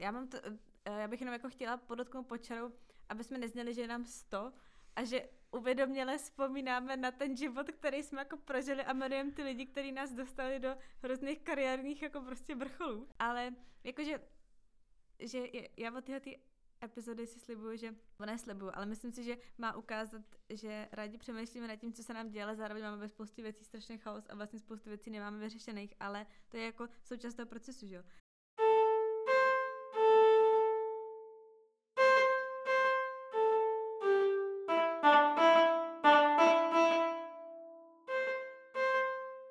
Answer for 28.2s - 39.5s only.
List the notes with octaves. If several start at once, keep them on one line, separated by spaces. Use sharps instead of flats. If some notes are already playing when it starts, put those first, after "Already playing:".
A4
C5
A4
C5
C5
A4
G4
E4
D4
E4
D4
E4
E4
C5
C5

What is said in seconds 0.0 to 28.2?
Já mám to, eh, já bych jenom jako chtěla podotknout počarou, aby jsme nezněli, že je nám 100 a že uvědoměle vzpomínáme na ten život, který jsme jako prožili a jmenujeme ty lidi, kteří nás dostali do hrozných kariérních jako prostě vrcholů. Ale jakože že já od tyhle ty epizody si slibuju, že, nebo neslibuju, ale myslím si, že má ukázat, že rádi přemýšlíme nad tím, co se nám děje, ale zároveň máme ve spoustě věcí strašný chaos a vlastně spoustu věcí nemáme vyřešených, ale to je jako součást toho procesu, že jo.